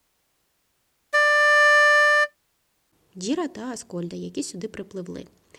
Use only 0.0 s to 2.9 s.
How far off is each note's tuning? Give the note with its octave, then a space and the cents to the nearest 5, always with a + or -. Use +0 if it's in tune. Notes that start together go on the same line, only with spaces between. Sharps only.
D5 +15